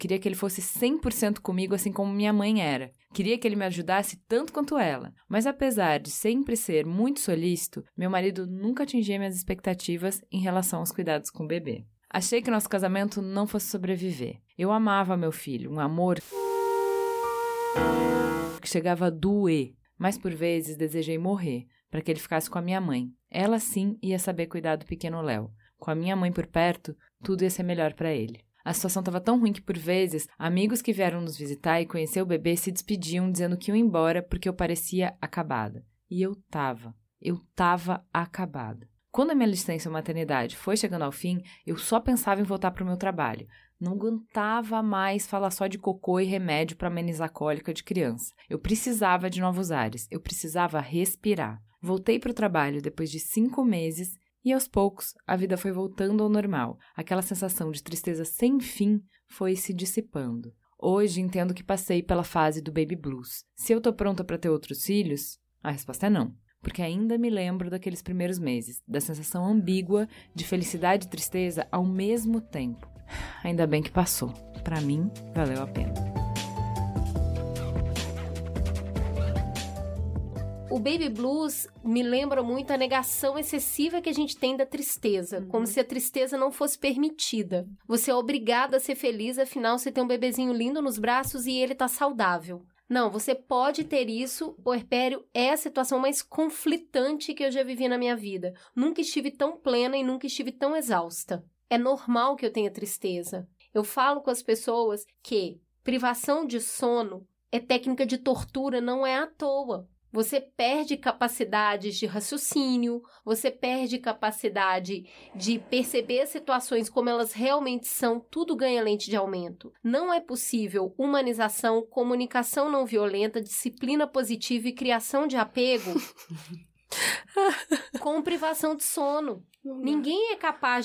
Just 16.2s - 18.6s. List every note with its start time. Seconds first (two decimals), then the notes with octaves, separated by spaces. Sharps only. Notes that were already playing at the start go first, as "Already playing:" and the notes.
16.34 G4 A#4
17.23 D6
17.76 D2 E3 B3